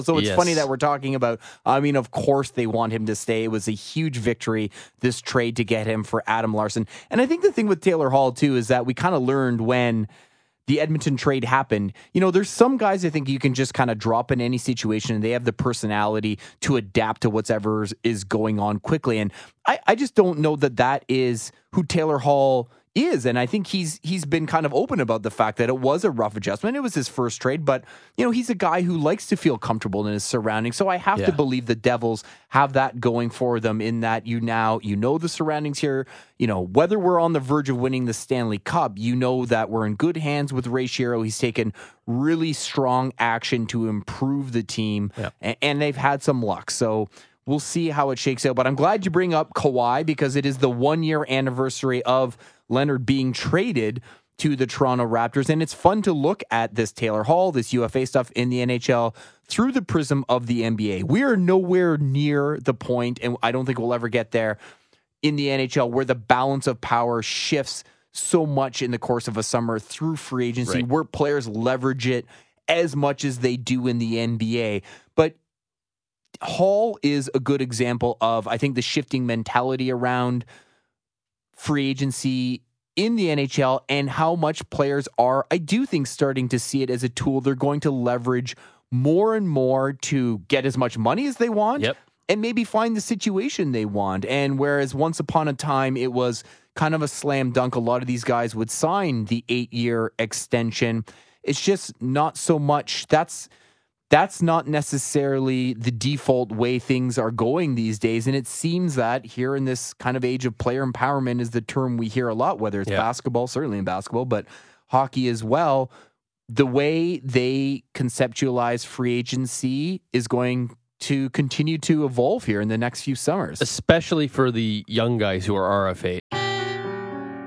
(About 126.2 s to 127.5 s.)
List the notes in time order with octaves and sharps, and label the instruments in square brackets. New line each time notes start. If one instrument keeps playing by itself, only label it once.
[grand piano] A#2 [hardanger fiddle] G4
[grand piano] F#4
G3
C#4